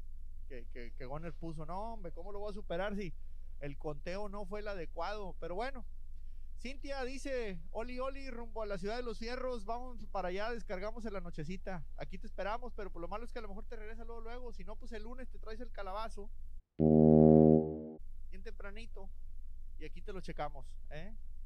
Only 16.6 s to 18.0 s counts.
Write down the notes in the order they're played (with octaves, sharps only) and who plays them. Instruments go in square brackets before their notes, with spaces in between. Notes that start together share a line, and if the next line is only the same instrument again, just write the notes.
[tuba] D#2